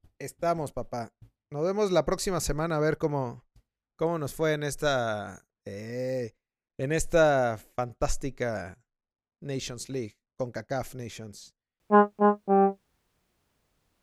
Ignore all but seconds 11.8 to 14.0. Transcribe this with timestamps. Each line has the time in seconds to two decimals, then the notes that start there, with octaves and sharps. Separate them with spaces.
11.92 G#3
12.21 G#3
12.49 G3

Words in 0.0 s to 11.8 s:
estamos, papá. Nos vemos la próxima semana a ver cómo, cómo nos fue en esta. eh, en esta fantástica Nations League. Con CACAF Nations